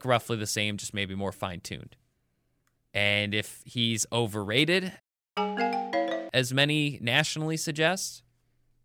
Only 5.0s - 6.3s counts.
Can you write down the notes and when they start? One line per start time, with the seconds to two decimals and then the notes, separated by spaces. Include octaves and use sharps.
5.37 G3 G#4 G#5 A#5
5.57 B3 A#4 F5 G#5
5.73 G5
5.93 E4 C#5 F5
6.08 C5 E5